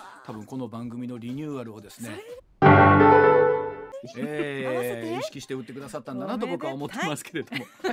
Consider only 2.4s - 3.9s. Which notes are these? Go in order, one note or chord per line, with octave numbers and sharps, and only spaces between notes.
G1 G2 D3 G4
A4
B4
A4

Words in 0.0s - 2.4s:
多分この番組のリニューアルをですね